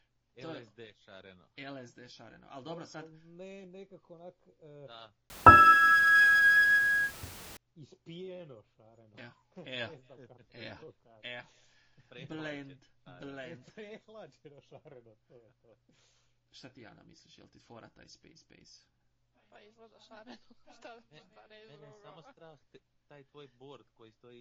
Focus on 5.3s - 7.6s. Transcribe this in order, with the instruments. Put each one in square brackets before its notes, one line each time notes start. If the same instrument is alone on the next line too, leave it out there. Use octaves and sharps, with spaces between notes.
[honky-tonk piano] E6 [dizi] G#6